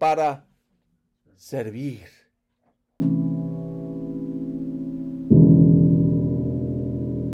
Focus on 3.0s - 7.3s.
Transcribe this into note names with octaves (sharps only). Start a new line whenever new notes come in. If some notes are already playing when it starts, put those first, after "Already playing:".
Already playing: C3 E3 A3 C#4
E1 D#2 C#3 E3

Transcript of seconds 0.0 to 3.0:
para servir.